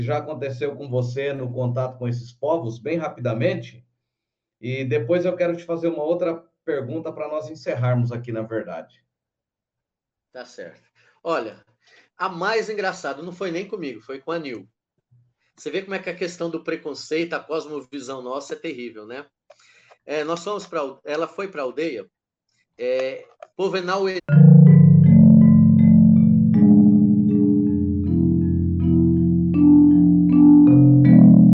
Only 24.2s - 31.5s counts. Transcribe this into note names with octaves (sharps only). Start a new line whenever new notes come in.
D3 F3
G#2
F3 A3
G#2
F3 A3
B2
G#3 D4 G#4
B2
G#3 D4 G#4
F2
C3 F3 B3 E4
F2
C3 F3 B3 E4
F3
B3 D4
F3
B3 D4
C3
F3 G#3 B3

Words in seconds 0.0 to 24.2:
já aconteceu com você no contato com esses povos, bem rapidamente. E depois eu quero te fazer uma outra pergunta para nós encerrarmos aqui, na verdade. Tá certo. Olha, a mais engraçada não foi nem comigo, foi com a Nil. Você vê como é que a questão do preconceito, a cosmovisão nossa é terrível, né? É, nós fomos para. Ela foi para a aldeia, é, Povenauê